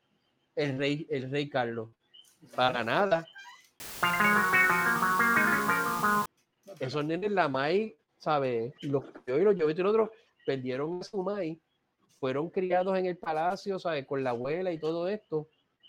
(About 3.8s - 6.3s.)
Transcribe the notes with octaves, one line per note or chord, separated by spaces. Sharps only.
F3 F5
F5
G#3 C#5
F#3 A#4
C4 F#4
F3
A#3
F#3
A#3
G#3 D#4
F4
C#4
G#4
F3 A#4
A#3
G#3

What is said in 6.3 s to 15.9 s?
Esos nenes, la Mai, ¿sabes? Los yo y los yo y los otros perdieron a su mai, fueron criados en el palacio, ¿sabes? Con la abuela y todo esto.